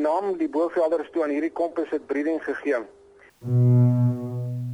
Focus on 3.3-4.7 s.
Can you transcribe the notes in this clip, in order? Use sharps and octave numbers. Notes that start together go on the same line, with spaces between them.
B2